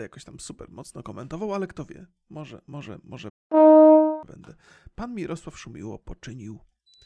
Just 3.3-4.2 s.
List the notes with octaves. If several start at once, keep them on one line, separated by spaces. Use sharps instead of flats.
D#4